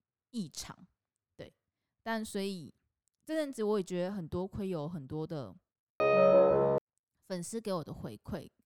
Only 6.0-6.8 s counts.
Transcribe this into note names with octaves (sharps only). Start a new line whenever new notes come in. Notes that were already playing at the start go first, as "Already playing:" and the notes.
Already playing: C#2 D#5
F#3
C#2
C#2